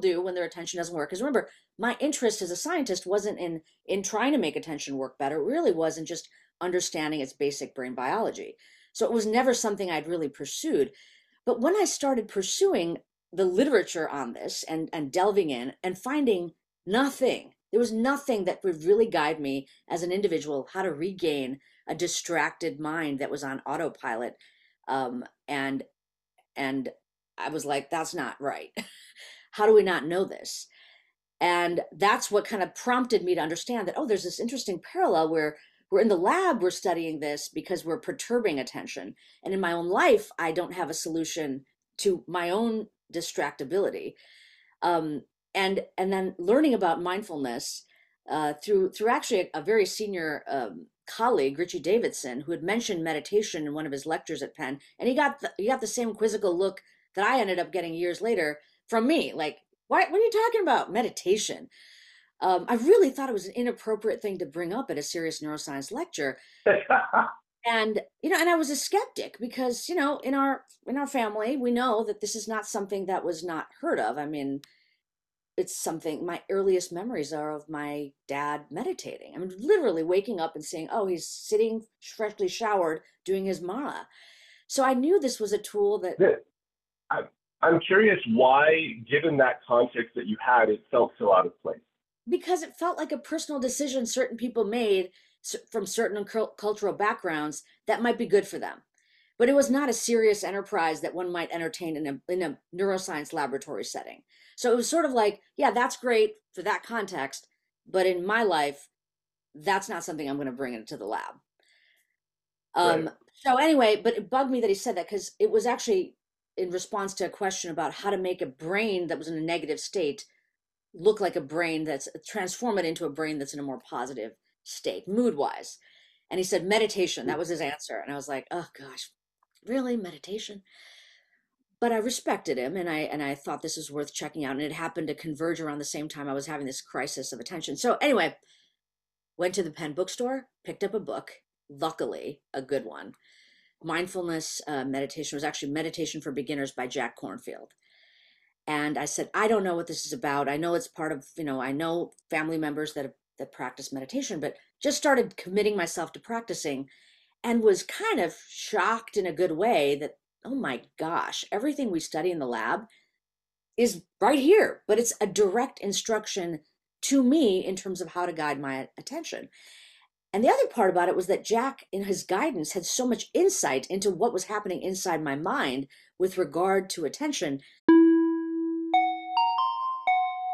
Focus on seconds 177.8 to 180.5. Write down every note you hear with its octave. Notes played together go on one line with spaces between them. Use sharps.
E4
F#5
A#5
C6
F#5